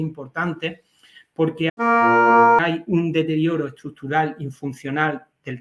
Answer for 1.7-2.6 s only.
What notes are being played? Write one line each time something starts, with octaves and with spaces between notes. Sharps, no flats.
A#3 A#4
A#2
A#3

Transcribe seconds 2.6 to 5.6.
hay un deterioro estructural y funcional del